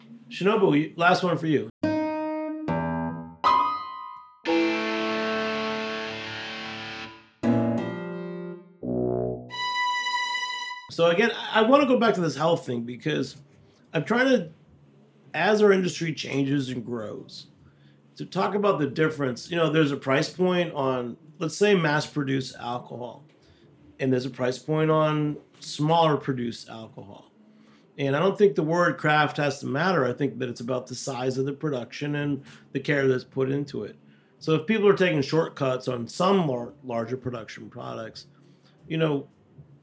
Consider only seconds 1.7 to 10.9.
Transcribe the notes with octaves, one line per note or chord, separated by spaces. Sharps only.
D#4
E2
B5 C6 D#6
A2 A3 D4 E4 B4 G#5
F2 A#2 A#3 B3 C#4 E4
F3 G3
B1
B5